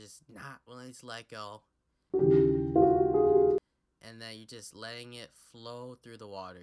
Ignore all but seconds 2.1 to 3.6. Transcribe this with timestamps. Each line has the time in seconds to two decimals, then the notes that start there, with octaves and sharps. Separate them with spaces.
2.14 F#4
2.19 D#2 C#3 E3 G4
2.76 F4
2.82 F#4
3.14 G#4
3.25 G4
3.36 F#4